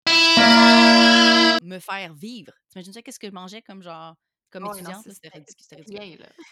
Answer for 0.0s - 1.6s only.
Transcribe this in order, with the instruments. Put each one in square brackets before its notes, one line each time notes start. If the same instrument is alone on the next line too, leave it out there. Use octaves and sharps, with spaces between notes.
[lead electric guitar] E4
[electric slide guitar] A#3 A#4 D5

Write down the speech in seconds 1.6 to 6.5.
me faire vivre. T'imagines ça, qu'est-ce que je mangeais comme genre comme non, étudiante, c'était ridicule.